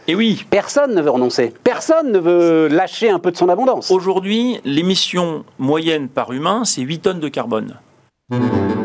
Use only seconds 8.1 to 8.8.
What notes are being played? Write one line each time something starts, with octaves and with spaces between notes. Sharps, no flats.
B2
A2
G2
A2